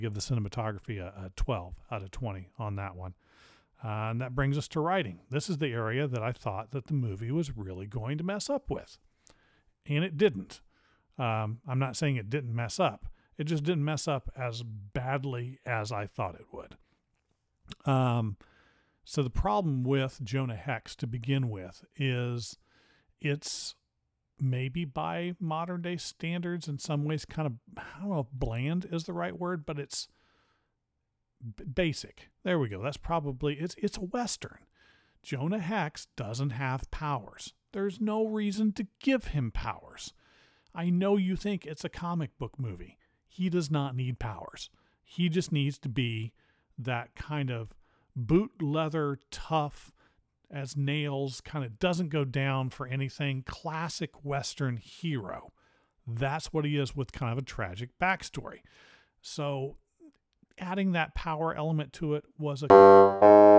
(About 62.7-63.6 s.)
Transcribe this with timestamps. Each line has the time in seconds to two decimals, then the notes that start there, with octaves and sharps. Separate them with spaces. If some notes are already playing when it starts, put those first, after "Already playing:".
Already playing: G2
63.21 G#2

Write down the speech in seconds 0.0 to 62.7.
give the cinematography a, a 12 out of 20 on that one. Uh, and that brings us to writing. This is the area that I thought that the movie was really going to mess up with. And it didn't. Um, I'm not saying it didn't mess up. It just didn't mess up as badly as I thought it would. Um, so the problem with Jonah Hex to begin with is it's maybe by modern day standards in some ways kind of I don't know if bland is the right word, but it's basic. There we go. That's probably it's it's a western. Jonah Hex doesn't have powers. There's no reason to give him powers. I know you think it's a comic book movie. He does not need powers. He just needs to be that kind of boot leather tough as nails, kind of doesn't go down for anything, classic Western hero. That's what he is with kind of a tragic backstory. So adding that power element to it was a